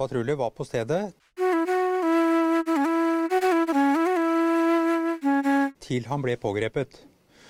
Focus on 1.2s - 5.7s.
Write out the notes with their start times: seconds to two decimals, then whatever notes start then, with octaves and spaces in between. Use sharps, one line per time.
1.38 F#4
1.53 E4
1.66 F#4
2.03 E4
2.66 E4
2.76 C#4
2.85 E4
3.30 F#4
3.42 F#4
3.52 E4
3.67 E4
3.74 C#4
3.95 E4
4.06 F#4
4.16 E4
5.23 C#4
5.44 C#4